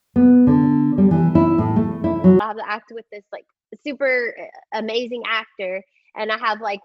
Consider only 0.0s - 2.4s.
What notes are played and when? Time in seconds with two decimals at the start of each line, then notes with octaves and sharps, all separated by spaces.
0.16 B3
0.47 D3
0.98 G3
1.11 E3
1.35 E4
1.58 A2
1.76 A3
2.04 E4
2.24 F#3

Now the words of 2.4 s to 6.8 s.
I have to act with this like super uh, amazing actor, and I have like